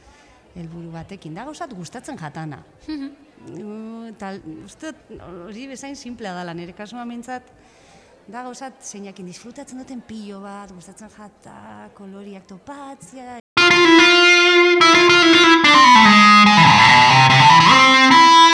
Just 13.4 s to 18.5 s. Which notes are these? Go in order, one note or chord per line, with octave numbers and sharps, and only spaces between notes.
F4
F4
E4
F4
E4
F4
F4
E4
F4
E4
D4
C4
B3
A3
G#3
G#3
E3
G#2
A2
B2
C3
C3
D3
E3
E3
C4
E4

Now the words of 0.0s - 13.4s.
helburu batekin. Da gauzat gustatzen jatana. Uh, Tal, uste hori bezain simplea dala, nire kasua mintzat, da gauzat zeinakin disfrutatzen duten pilo bat, gustatzen jata koloriak topatzia,